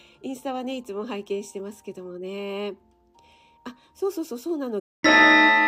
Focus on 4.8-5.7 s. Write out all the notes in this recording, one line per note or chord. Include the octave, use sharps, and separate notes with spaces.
A3 D#4 C#5 D#5 D#6 E6 A6 B6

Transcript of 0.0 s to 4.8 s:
インスタはね、いつも拝見してますけどもね。あ、そうそうそう、そうなの。